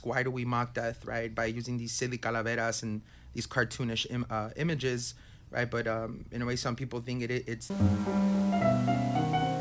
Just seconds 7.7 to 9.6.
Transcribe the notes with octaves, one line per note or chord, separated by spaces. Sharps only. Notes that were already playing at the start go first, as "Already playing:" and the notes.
Already playing: G3
G#2
G3
G3
F5
B2 E5
C#4 F5
D#3 F#5
F#5
C4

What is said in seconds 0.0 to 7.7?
why do we mock death, right? By using these silly calaveras and these cartoonish Im- uh, images, right? But um, in a way, some people think it it's